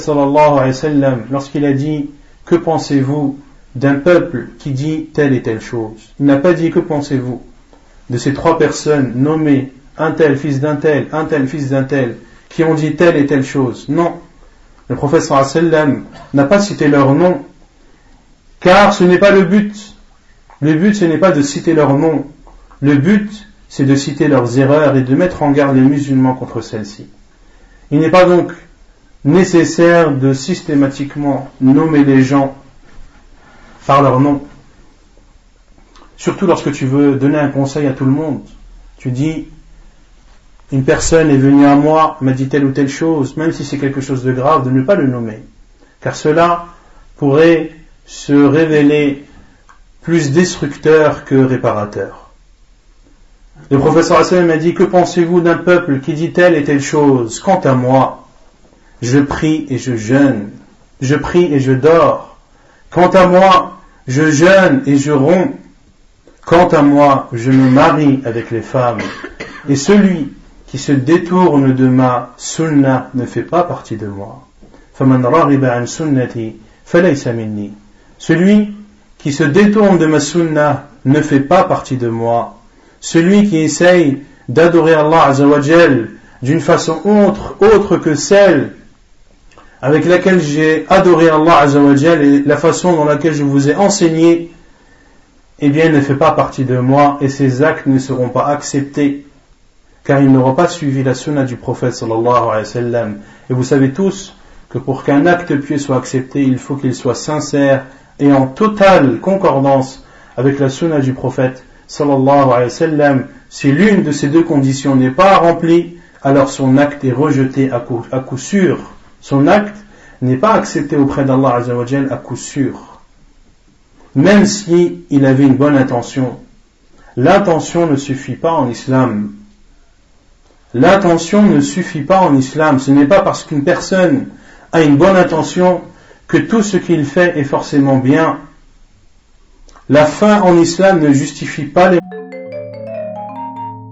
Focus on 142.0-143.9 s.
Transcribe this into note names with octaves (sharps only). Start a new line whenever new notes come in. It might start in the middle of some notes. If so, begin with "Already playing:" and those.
Already playing: F#3
A4
C4
C5
A2
D5
A3 C#5
E5
D#5
F#3
G#5
C4
A#5
A2 A#5